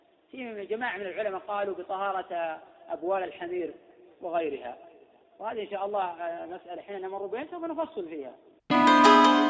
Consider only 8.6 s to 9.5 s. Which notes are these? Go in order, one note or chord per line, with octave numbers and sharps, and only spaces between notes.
B3 D4 E4
C5
G#4 C5 E5
C5